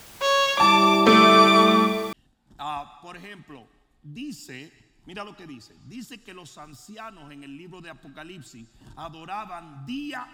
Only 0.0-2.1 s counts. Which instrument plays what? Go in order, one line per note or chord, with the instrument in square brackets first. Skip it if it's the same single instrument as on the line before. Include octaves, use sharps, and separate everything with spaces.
[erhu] C#5
[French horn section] G3 E4 [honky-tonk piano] A5 [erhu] D6
[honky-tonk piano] A3 [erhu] D6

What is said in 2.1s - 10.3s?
Ah, por ejemplo, dice, mira lo que dice, dice que los ancianos en el libro de Apocalipsis adoraban día